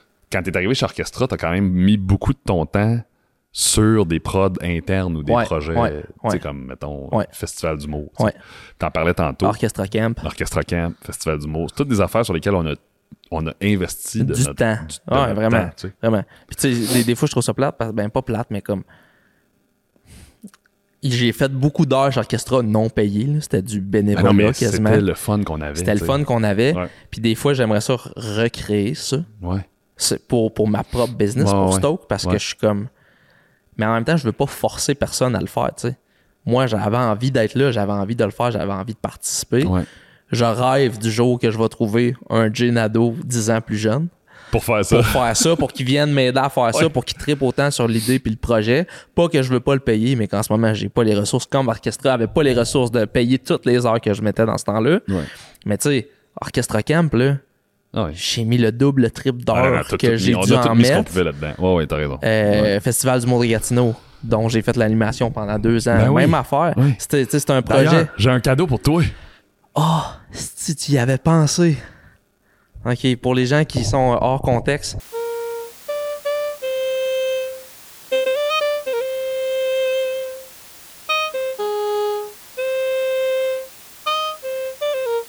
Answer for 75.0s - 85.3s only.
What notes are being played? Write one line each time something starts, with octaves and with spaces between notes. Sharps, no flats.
A#4
D5
D5
C5
C5
C5
D5
D#5
D5
C5
A#4
C5
D#5
C5
G#4
C5
D#5
C5
D5
C5
A#4